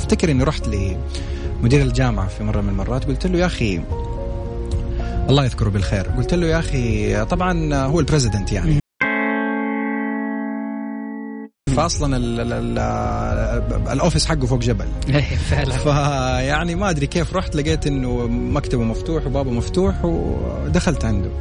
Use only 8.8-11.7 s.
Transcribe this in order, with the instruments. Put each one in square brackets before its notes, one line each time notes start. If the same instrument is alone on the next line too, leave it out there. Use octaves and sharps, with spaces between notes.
[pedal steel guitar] A3 C#4 C5